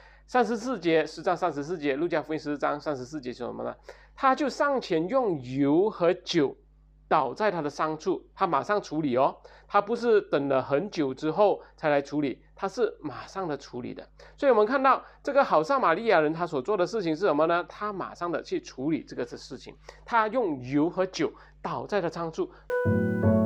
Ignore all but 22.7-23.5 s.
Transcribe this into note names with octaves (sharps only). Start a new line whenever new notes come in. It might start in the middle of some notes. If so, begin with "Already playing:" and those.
Already playing: B4
A2 F#3 B3
A2 F#3 A3 C#5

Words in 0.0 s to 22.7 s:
三十四节，十章三十四节，路加福音十章三十四节是什么呢？他就上前用油和酒倒在他的伤处，他马上处理哦。他不是等了很久之后才来处理，他是马上的处理的。所以我们看到这个好撒玛利亚人他所做的事情是什么呢？他马上的去处理这个的事情，他用油和酒倒在他伤处。